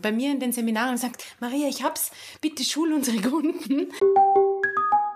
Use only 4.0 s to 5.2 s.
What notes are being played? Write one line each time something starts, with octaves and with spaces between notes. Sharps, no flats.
G4
G5
G4
G#6
D#6
G#5